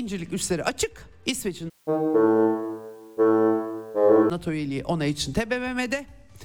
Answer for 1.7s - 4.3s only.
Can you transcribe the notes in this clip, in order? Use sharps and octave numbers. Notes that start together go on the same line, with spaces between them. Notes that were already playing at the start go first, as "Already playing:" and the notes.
D#3
A2
A2
G#2
A2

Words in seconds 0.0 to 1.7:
incirlik üstleri açık. İsveç'in